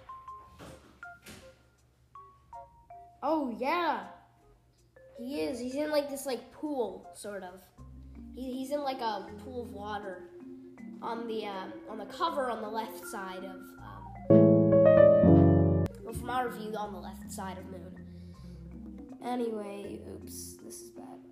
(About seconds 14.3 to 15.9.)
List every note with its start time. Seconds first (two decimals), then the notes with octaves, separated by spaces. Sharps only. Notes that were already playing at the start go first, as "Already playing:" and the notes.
Already playing: A2 E3 G#3 C#5
14.72 C#5
14.85 D#5
14.97 D5
15.23 F#2 C#3 E3